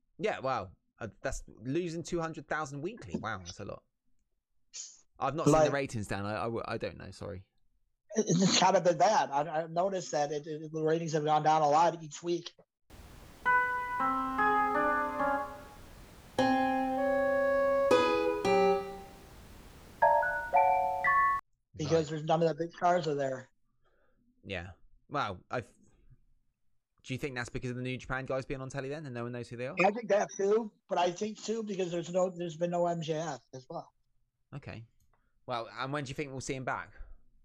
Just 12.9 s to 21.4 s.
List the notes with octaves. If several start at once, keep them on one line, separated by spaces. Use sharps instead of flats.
B4
C4
G#4
D4
C#4
C4 G#5
C#5
E4 G#4 B4
F#3 G4
D5 E5 F5 A5 A#5 G#6
F#6
C#5 F5 F#5 A5 D7
C#6 A6 B6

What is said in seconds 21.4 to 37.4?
because there's none of the big stars are there. Yeah. Wow. I. Do you think that's because of the New Japan guys being on telly then, and no one knows who they are? I think that too, but I think too because there's no, there's been no MJF as well. Okay. Well, and when do you think we'll see him back?